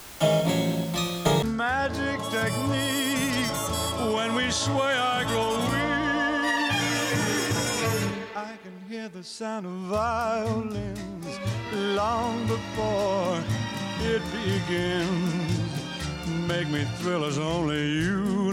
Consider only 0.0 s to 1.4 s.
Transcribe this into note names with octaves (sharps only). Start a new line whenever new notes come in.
G#2 D#3 E3 C#4
A1 F3 F#3 C#5
F3 D5 D#6
D3 E3 F3 G3 G#4 A#4